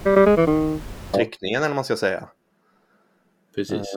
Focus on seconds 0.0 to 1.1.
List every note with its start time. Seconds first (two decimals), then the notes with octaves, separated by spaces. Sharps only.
0.06 G3
0.16 G3
0.26 G#3
0.37 E3
0.47 D#3